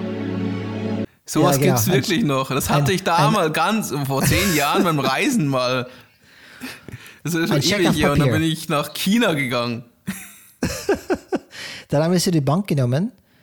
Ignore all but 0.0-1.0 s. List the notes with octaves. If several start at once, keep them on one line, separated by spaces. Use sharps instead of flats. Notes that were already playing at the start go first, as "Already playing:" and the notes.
Already playing: G#2 F#3 A3 C#4
F#5
G#5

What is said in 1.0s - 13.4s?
Sowas Ja, genau. gibt's wirklich noch. Das hatte ein- ich damals ganz vor zehn Jahren beim Reisen mal. Das ist schon Ein ewig her und dann bin ich nach China gegangen. Dann haben wir zu die Bank genommen.